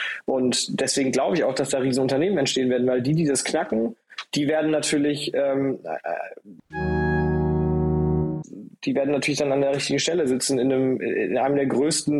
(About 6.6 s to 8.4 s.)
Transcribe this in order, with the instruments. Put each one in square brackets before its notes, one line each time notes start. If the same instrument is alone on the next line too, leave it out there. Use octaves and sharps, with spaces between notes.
[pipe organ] D#2 D#3 F#3 G#5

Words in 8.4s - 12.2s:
die werden natürlich dann an der richtigen Stelle sitzen in einem, in einem der größten